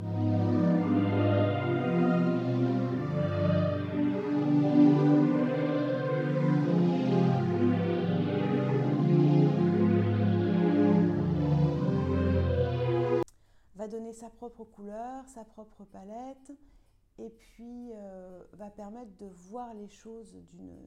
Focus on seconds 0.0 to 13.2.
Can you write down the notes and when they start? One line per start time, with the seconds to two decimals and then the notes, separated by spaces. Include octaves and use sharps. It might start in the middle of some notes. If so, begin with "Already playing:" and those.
Already playing: G#2 F3 B3 D#4
0.28 D5
0.65 G#2 G3 B3 D4 F4 F5
1.01 D#5
1.38 C3 F3 B3 F4 F5
1.74 D#5
2.11 B2 G3 C4 F4
2.84 G2 D3 F3 D5
3.21 D#5
3.57 B2 G3 D4
3.95 G#4
4.31 D3 F3 B3 D4 G4
4.68 B4
5.04 C3 D#3 B3 D4 C5
5.41 D5
5.78 D3 F3 B3 C5
6.15 B4
6.51 C3 F3 G#3 C4 F4 G#4
6.88 G4
7.23 G#2 F3 B3 F4
7.60 G4
7.97 C3 D#3 G3 B3 D4 G#4
8.70 D3 F3 G#3 C4 F4
9.06 G#4
9.43 G#2 F3 G#3 B3 F4
10.17 G#2 F3 G#3 D4 F4 G#4
10.53 G#4
10.90 D#2 D3 F3
11.27 B4
11.62 F2 C3 G3 C5
12.00 C5
12.36 B2 B3 F4 B4
12.72 G#4